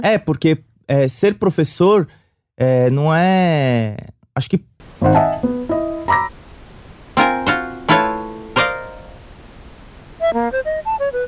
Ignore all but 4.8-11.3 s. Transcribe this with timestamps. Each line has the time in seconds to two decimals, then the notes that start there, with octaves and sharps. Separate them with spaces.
5.01 G#1 D#3 C5 F#5
5.15 D#5 E5 F#5 G#5 A5
5.43 B3
5.69 E4 D#5
6.08 A#5 B5 D6 E6 A#6
7.17 C4 F4 A#4 G#5
7.47 F4 F#4 C5
7.89 A3 E4 F4 A4 B4 C#5
8.56 A#4 C5 D5 D#5 F5
10.21 E5
10.33 A#3
10.52 C5
10.65 D#5
10.85 A5
10.99 C#5
11.13 B4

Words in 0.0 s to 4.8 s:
É, porque é, ser professor é, não é. Acho que